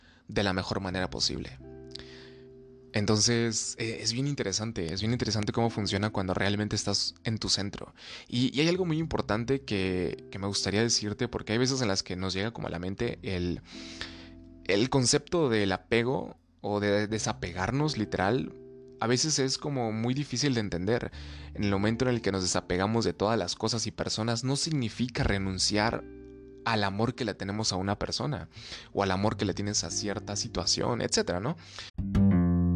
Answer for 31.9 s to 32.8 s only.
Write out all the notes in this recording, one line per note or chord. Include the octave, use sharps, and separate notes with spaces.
G2
G2
F2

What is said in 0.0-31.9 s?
de la mejor manera posible. Entonces eh, es bien interesante, es bien interesante cómo funciona cuando realmente estás en tu centro. Y, hay algo muy importante que, me gustaría decirte, porque hay veces en las que nos llega como a la mente el, el concepto del apego o de desapegarnos literal. A veces es como muy difícil de entender. En el momento en el que nos desapegamos de todas las cosas y personas no significa renunciar al amor que le tenemos a una persona o al amor que le tienes a cierta situación, etcétera, ¿no?